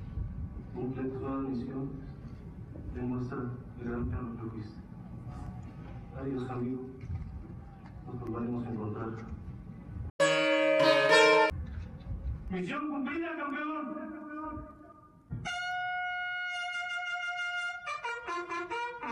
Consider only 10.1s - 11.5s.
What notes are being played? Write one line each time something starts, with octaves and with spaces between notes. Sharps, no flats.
D#3 C#5
C#3 D#4
A4 A#4 C5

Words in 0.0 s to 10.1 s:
Cumple nueva misión, demuestra el gran perro que fuiste. Adiós, amigo. Nos volveremos a encontrar.